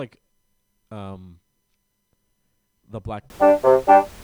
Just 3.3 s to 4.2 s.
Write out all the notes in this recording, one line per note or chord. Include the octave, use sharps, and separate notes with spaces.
G3 D4 G4
C3
G3 D4 G4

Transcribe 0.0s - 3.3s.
like um the Black